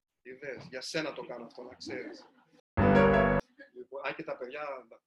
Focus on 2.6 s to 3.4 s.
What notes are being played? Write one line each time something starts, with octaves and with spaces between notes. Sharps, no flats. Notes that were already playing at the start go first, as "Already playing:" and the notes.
G1 G2 G3 B3
A#4 C#5
C#5 E5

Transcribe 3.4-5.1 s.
Λοιπόν, α, και τα παιδιά,